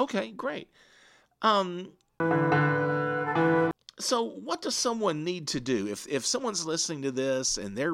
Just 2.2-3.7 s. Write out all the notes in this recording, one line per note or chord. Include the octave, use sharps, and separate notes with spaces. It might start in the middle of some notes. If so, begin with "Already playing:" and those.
Already playing: E3 B4
D3
D3
A4
E3 B4